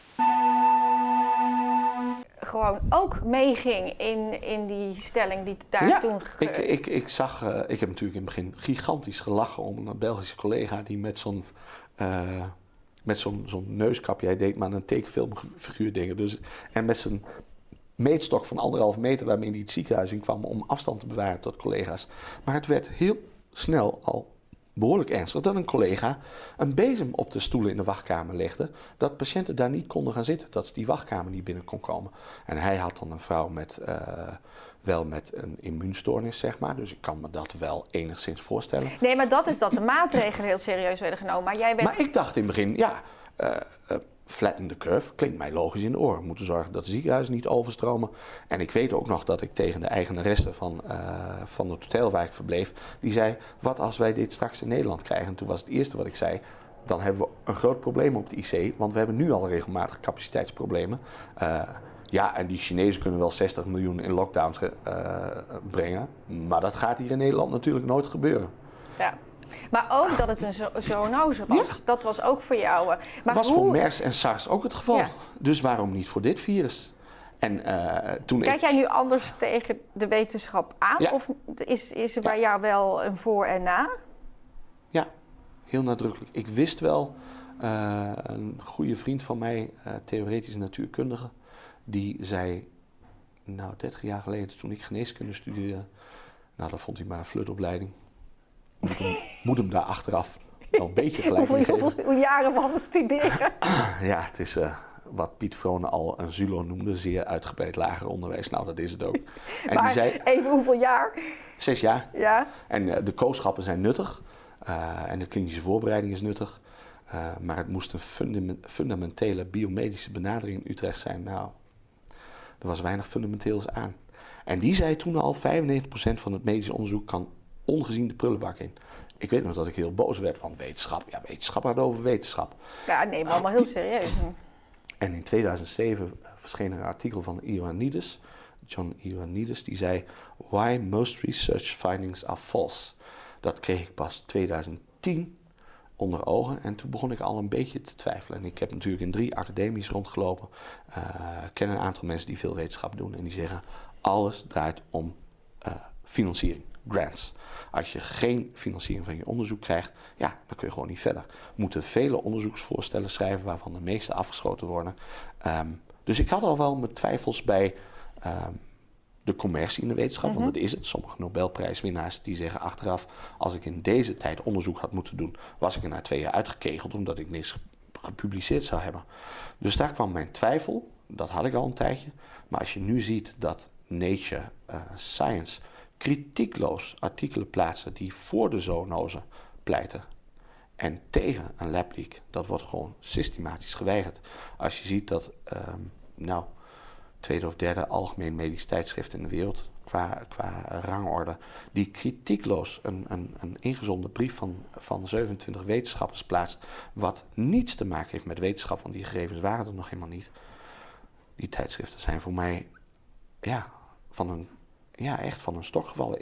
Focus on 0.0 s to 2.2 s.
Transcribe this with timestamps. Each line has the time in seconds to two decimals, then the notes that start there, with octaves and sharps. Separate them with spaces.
0.19 B3 A5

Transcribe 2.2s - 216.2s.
gewoon ook meeging in, in die stelling die daar ja, toen... ge- ik, ik, ik zag, eh, ik heb natuurlijk in het begin gigantisch gelachen om een Belgische collega die met zo'n eh, met zo'n zo'n neuskapje, hij deed maar een tekenfilmfiguur dingen, dus, en met zijn meetstok van anderhalf meter waarmee hij het ziekenhuis in kwam om afstand te bewaren tot collega's. Maar het werd heel snel al behoorlijk ernstig dat een collega een bezem op de stoelen in de wachtkamer legde, dat patiënten daar niet konden gaan zitten, dat ze die wachtkamer niet binnen kon komen. En hij had dan een vrouw met, eh, wel met een immuunstoornis, zeg maar, dus ik kan me dat wel enigszins voorstellen. Nee, maar dat is dat de maatregelen heel serieus werden genomen. Maar jij bent... Maar ik dacht in het begin, ja, eh eh, flatten the curve klinkt mij logisch in de oren. We moeten zorgen dat de ziekenhuizen niet overstromen. En ik weet ook nog dat ik tegen de eigenaresse van, eh, van het hotel waar ik verbleef, die zei, wat als wij dit straks in Nederland krijgen? En toen was het eerste wat ik zei, dan hebben we een groot probleem op de IC, want we hebben nu al regelmatig capaciteitsproblemen. Eh, ja, en die Chinezen kunnen wel 60 miljoen in lockdowns eh, brengen, maar dat gaat hier in Nederland natuurlijk nooit gebeuren. Ja. Maar ook dat het een zo zoonose was. Ja. Dat was ook voor jou. eh, Maar was hoe... voor MERS en SARS ook het geval. Ja. Dus waarom niet voor dit virus? En eh, toen Kijk ik... jij nu anders tegen de wetenschap aan? Ja. Of is, is er bij jou wel een voor en na? Ja, heel nadrukkelijk. Ik wist wel, eh, een goede vriend van mij, theoretische natuurkundige, die zei, nou 30 jaar geleden toen ik geneeskunde studeerde, nou dat vond hij maar een flutopleiding. Moet hem, moet hem daar achteraf wel een beetje gelijk Hoeveel, hoeveel jaren was het studeren? Ja, het is eh, wat Piet Vrone al een ZULO noemde, zeer uitgebreid lager onderwijs. Nou, dat is het ook. En maar die zei, even hoeveel jaar? zes jaar. Ja. En eh, de kooschappen zijn nuttig eh, en de klinische voorbereiding is nuttig. Maar het moest een fundament- fundamentele biomedische benadering in Utrecht zijn. Nou, er was weinig fundamenteels aan. En die zei toen al, 95% van het medisch onderzoek kan ongezien de prullenbak in. Ik weet nog dat ik heel boos werd van wetenschap. Ja, wetenschap gaat over wetenschap. Ja, neem allemaal heel serieus. En in 2007 verscheen er een artikel van Ioannidis, John Ioannidis, die zei: Why most research findings are false. Dat kreeg ik pas 2010 onder ogen en toen begon ik al een beetje te twijfelen. En ik heb natuurlijk in drie academies rondgelopen. Ik ken een aantal mensen die veel wetenschap doen en die zeggen: alles draait om eh, financiering, grants. Als je geen financiering van je onderzoek krijgt, ja, dan kun je gewoon niet verder. We moeten vele onderzoeksvoorstellen schrijven, waarvan de meeste afgeschoten worden. Ehm, dus ik had al wel mijn twijfels bij ehm, de commercie in de wetenschap, want dat is het. Sommige Nobelprijswinnaars die zeggen achteraf, als ik in deze tijd onderzoek had moeten doen, was ik er na twee jaar uitgekegeld omdat ik niks gepubliceerd zou hebben. Dus daar kwam mijn twijfel, dat had ik al een tijdje. Maar als je nu ziet dat Nature eh, Science kritiekloos artikelen plaatsen die voor de zoonose pleiten en tegen een lableak, dat wordt gewoon systematisch geweigerd. Als je ziet dat, ehm, nou, tweede of derde algemeen medisch tijdschrift in de wereld qua, qua rangorde, die kritiekloos een, een, een ingezonden brief van, van 27 wetenschappers plaatst, wat niets te maken heeft met wetenschap, want die gegevens waren er nog helemaal niet. Die tijdschriften zijn voor mij, ja, van een, ja, echt van een stok gevallen.